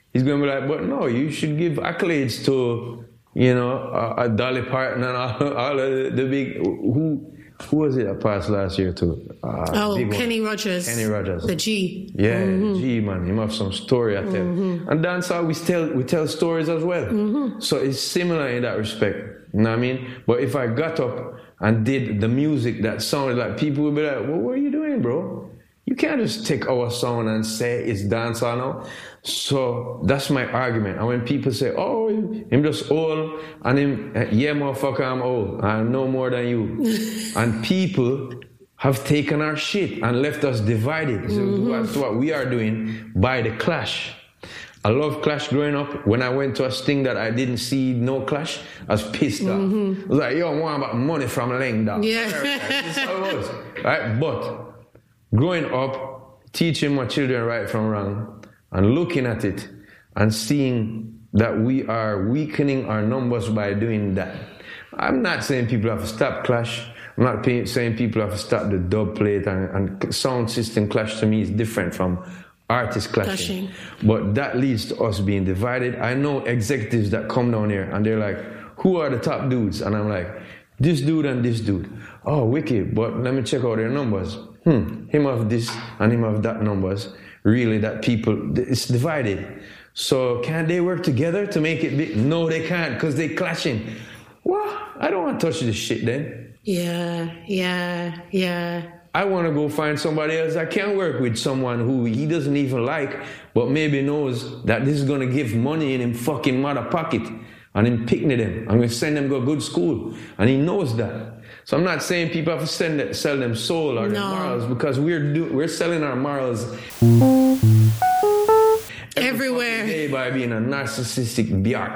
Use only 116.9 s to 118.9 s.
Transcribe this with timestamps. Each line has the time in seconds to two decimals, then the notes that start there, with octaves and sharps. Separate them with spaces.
117.02 A#2
117.21 C4
117.63 A2
118.02 F#5
118.23 G#4
118.49 A4